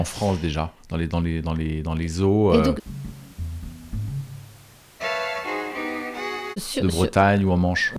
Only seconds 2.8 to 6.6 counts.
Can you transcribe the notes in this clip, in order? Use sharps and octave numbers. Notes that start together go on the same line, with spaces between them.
C#3 F#3
F#3 C#4
E2
E3 B3
G#2 A#3
C#3
B4 C#5 E5 F5 A5
D#4 F#4 G#4 C5
B3 D#4 G4
F#4 G#4 F#5